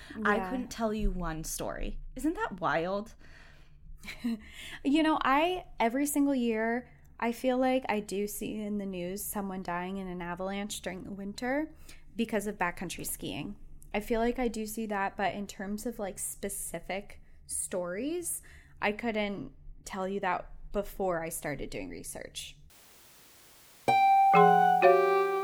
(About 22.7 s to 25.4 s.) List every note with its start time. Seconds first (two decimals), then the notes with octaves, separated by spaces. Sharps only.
23.88 G5
24.34 F3 G#4 F#5 C6
24.82 F#4 G4 C#5 F5